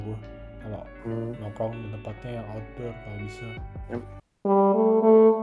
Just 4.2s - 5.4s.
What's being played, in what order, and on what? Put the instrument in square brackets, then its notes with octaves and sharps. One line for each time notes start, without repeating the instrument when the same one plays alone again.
[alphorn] G3
A3
A3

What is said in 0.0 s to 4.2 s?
gue kalau Hmm, nongkrong di tempatnya yang outdoor kalau bisa.